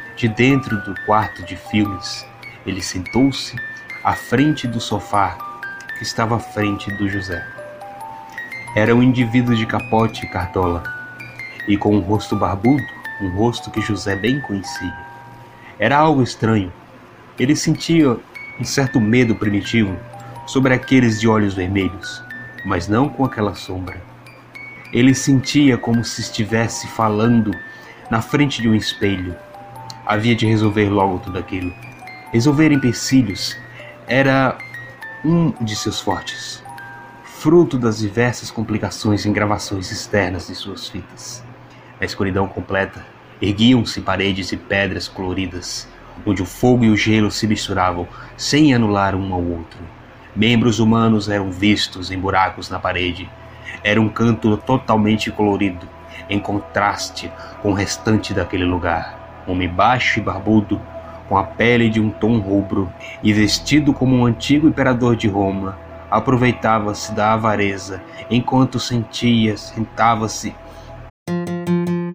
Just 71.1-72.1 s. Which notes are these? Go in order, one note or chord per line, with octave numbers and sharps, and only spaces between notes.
F3
F3
F3
F3